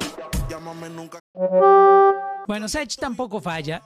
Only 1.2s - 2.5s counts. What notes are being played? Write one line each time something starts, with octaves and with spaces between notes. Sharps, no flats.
F#3
F#3
G4